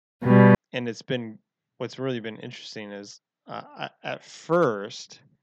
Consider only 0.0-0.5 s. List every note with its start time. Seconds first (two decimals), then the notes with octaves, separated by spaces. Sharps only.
0.24 B2 G3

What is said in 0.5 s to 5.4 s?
and it's been what's really been interesting is uh, I- at first,